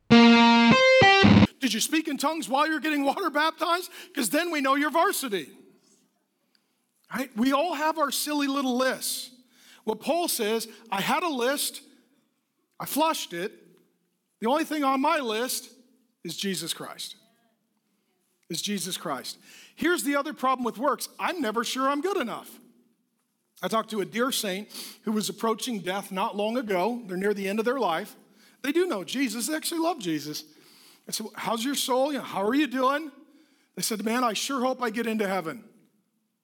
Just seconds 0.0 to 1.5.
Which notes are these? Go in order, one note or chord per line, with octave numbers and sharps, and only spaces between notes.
A#3
C5
G4
F2 G#2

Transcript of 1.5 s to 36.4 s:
Did you speak in tongues while you're getting water baptized? Because then we know you're varsity. Right? We all have our silly little lists. What Paul says, I had a list, I flushed it. The only thing on my list is Jesus Christ. Is Jesus Christ. Here's the other problem with works I'm never sure I'm good enough. I talked to a dear saint who was approaching death not long ago. They're near the end of their life. They do know Jesus, they actually love Jesus. I said, How's your soul? How are you doing? They said, Man, I sure hope I get into heaven.